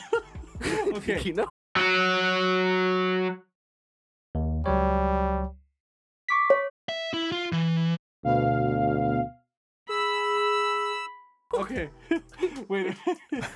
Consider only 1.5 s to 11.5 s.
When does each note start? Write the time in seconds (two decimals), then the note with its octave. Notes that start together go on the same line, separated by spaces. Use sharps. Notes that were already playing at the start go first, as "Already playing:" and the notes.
1.76 F#3 F#4
4.35 D#2
4.66 C#2 F#3 G3 C#5
6.28 C#6 D6 B6
6.50 C#5
6.89 E5
7.14 E4
7.32 F4
7.53 E3
8.24 D2 B2 F5
9.89 G#4 B5 E6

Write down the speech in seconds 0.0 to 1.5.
okay, You know?